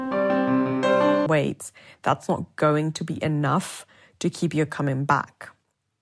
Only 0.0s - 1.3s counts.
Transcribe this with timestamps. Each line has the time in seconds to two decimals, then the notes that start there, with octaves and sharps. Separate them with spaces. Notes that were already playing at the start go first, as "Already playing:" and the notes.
Already playing: C4
0.11 G3 D5
0.30 C4
0.47 C3
0.66 C3
0.83 G3 C5
1.01 D4